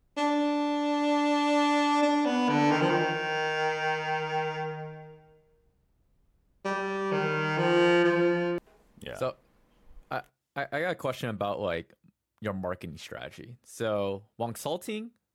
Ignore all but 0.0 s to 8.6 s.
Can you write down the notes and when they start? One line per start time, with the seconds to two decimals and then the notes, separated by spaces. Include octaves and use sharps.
0.17 D4
2.02 D4
2.26 B3
2.49 D3
2.71 D#3
2.81 F3
2.90 D#3
6.65 G3
7.12 D#3
7.58 F3
8.04 F3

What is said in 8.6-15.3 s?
Yeah. So, I I I got a question about like your marketing strategy. So, Wonsulting,